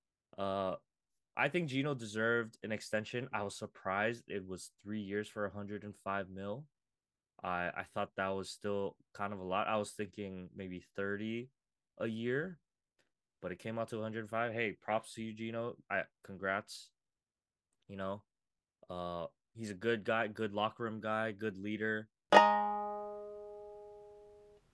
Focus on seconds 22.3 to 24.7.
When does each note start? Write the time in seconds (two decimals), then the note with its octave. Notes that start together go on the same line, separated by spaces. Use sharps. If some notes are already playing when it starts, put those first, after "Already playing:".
22.32 G#3 D#5 A#5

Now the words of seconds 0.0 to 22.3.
Uh, I think Geno deserved an extension. I was surprised it was three years for 105 mil. I I thought that was still kind of a lot. I was thinking maybe 30 a year, but it came out to 105. Hey, props to you, Geno. I congrats. You know, uh, he's a good guy, good locker room guy, good leader.